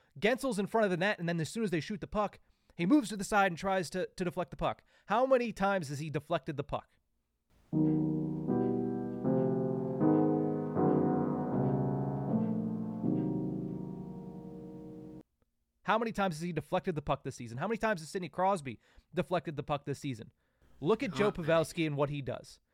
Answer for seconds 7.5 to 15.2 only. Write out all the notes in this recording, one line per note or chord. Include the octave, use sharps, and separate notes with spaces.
D#2 D#3 F#3 B3 D#4
B2 G3 B3 E4 G4
D2 C3 F3
G#2 D#3 G#3 B3
G1 F#2 D#3 G#3 B3
C#2 B2 G3
A#2 F3 A3 D4
C2 C3 D#3 F#3 A#3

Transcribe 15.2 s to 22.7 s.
How many times has he deflected the puck this season? How many times has Sidney Crosby deflected the puck this season? Look at Joe Pavelski and what he does.